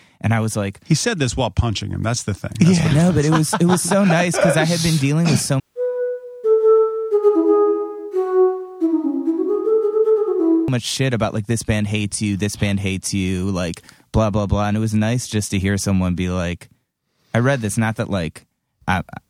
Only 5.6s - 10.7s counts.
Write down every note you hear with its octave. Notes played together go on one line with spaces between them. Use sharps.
B4
A4
A4
G#4
G#4
E4
G#4
F#4
E4
D#4
C#4
E4
F#4
G#4
A4
G#4
A4
A4
G#4
F#4
E4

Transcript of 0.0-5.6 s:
And I was like, He said this while punching him. That's the thing. That's Yeah. no, but it was it was so nice because I had been dealing with so